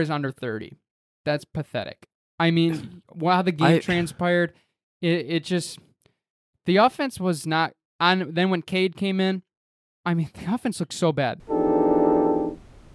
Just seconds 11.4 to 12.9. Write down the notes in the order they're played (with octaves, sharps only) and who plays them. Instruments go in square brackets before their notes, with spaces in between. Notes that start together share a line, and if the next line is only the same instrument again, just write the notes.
[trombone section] E2 F3 D4 D#4 G4 A4